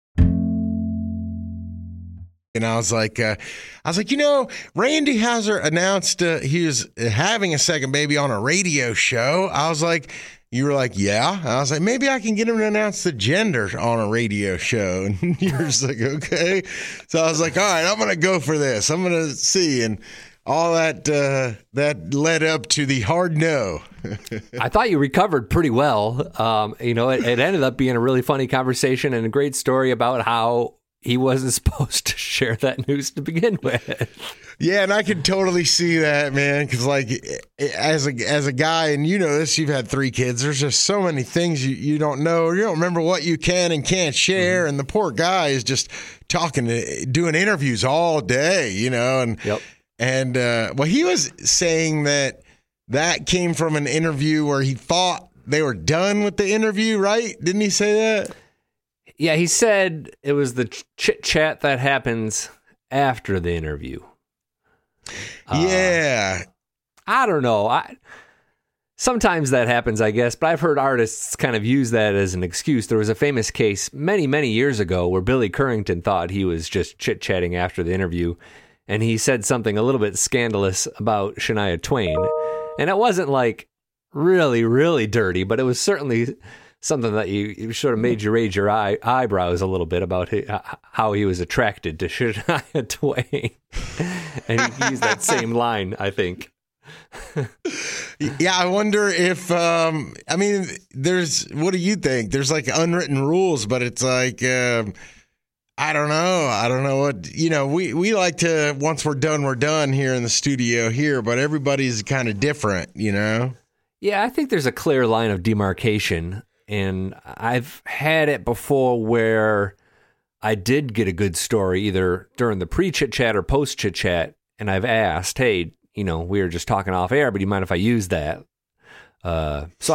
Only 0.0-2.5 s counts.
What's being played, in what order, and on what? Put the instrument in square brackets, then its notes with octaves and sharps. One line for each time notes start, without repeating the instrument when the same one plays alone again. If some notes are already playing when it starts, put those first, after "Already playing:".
[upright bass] F2 A3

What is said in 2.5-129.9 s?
and I was like, uh, I was like, you know, Randy Houser announced uh, he was having a second baby on a radio show. I was like. You were like, yeah. I was like, maybe I can get him to announce the gender on a radio show. And you were just like, okay. So I was like, all right, I'm going to go for this. I'm going to see. And all that uh, that led up to the hard no. I thought you recovered pretty well. Um, you know, it, it ended up being a really funny conversation and a great story about how he wasn't supposed to share that news to begin with. Yeah, and I can totally see that, man. Because like, as a as a guy, and you know this, you've had three kids. There's just so many things you, you don't know. You don't remember what you can and can't share. Mm-hmm. And the poor guy is just talking, to, doing interviews all day, you know. And yep. And uh, well, he was saying that that came from an interview where he thought they were done with the interview, right? Didn't he say that? Yeah, he said it was the chit chat that happens after the interview. Yeah. Uh, I don't know. I sometimes that happens, I guess, but I've heard artists kind of use that as an excuse. There was a famous case many, many years ago where Billy Currington thought he was just chit chatting after the interview, and he said something a little bit scandalous about Shania Twain. And it wasn't like really, really dirty, but it was certainly something that you, you sort of made you raise your eye, eyebrows a little bit about his, how he was attracted to Shania Twain. and he used that same line, I think. yeah, I wonder if um, I mean, there's what do you think? There's like unwritten rules, but it's like um, I don't know. I don't know what you know. We we like to once we're done, we're done here in the studio here, but everybody's kind of different, you know. Yeah, I think there's a clear line of demarcation, and I've had it before where I did get a good story either during the pre chit chat or post chit chat, and I've asked, hey, you know, we were just talking off air, but do you mind if I use that? Uh, so